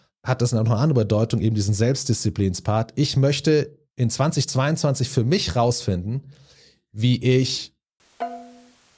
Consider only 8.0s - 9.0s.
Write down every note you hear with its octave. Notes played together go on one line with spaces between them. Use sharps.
B3 F5